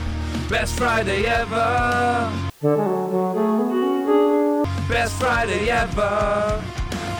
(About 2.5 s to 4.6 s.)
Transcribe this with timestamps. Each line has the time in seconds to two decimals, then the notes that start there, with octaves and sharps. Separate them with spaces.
2.62 D3 A4
2.77 G#3
2.86 F#3
3.10 F#3
3.35 A3 G#4
3.58 B3
3.70 F#4
3.82 C#4
4.07 D4 G#4